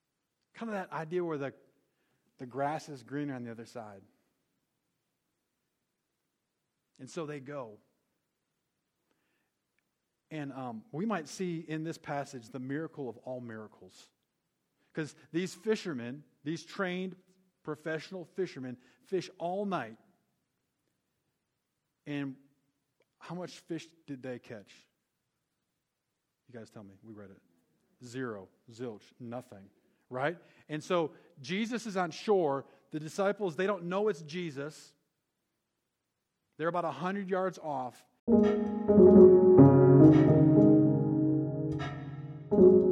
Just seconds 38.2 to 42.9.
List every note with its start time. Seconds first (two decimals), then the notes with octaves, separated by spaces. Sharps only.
38.28 A#3
38.32 G#3
38.88 G#3
38.97 F#3
39.06 G#3
39.15 F#3
39.57 C#3 C#4
39.99 D#3 D#4
40.27 D#3 D#4
40.56 G#3
42.51 G#3
42.58 F#3
42.65 G#3